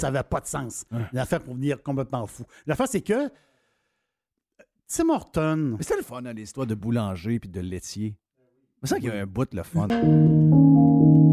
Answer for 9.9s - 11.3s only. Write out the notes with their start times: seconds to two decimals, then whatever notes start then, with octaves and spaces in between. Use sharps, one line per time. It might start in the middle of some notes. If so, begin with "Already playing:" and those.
Already playing: A#3
10.02 D#3
10.27 D#3
10.52 C#4
10.75 A#3
11.00 D#3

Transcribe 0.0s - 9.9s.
n'avait pas de sens. L'affaire pour venir complètement fou. L'affaire, c'est que Tim Horton, Mais c'était le fun, hein, l'histoire de boulanger puis de laitier. C'est ça qu'il y a un bout de le fun.